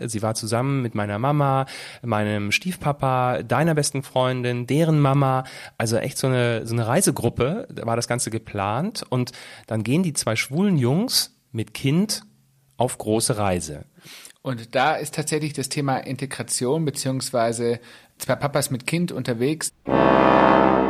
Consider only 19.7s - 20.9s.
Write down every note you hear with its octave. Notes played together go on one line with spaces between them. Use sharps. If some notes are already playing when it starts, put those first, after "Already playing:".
C2 D#3 A3 C#4